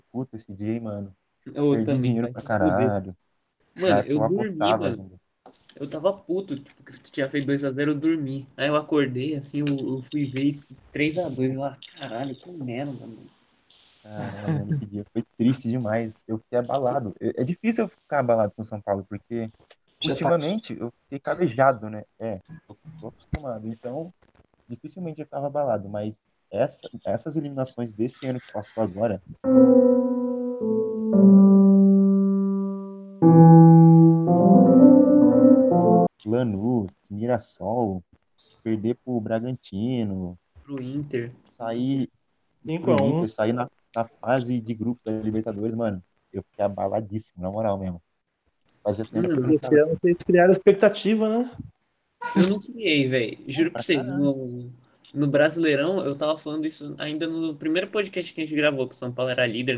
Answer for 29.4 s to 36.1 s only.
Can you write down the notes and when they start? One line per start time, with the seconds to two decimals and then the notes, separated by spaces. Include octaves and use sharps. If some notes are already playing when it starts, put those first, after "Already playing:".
29.44 C4
29.56 B3
30.61 A3
31.13 G3
33.22 E3
34.27 F3
34.40 G3
34.54 B3
34.66 C4
34.80 D4
35.05 D4
35.21 B3
35.32 C4
35.71 F3
35.84 A3